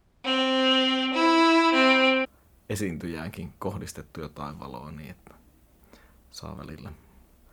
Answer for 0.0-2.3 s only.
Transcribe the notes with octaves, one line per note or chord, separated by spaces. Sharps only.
C4
E4
C4